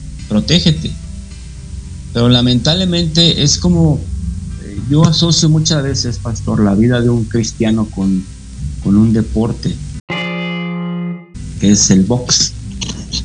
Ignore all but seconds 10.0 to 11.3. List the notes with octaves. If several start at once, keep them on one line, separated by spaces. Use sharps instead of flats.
F3 G#4 D5